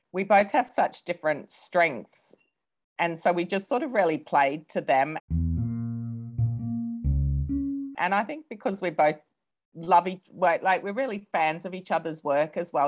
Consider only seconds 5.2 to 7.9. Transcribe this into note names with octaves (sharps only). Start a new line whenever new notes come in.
E2
A#2
A#2
A#3
C#2
C#4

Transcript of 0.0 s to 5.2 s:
we both have such different strengths. And so we just sort of really played to them.